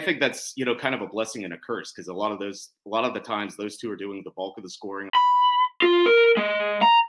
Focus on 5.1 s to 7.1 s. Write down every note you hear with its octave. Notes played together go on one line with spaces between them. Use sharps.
B5
F4
A#4
G#3
A#5